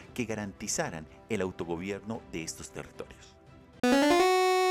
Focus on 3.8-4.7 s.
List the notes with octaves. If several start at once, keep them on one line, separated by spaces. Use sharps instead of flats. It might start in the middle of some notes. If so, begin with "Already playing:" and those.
B3
C#4
D4
F4
F#4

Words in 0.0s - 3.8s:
que garantizaran el autogobierno de estos territorios.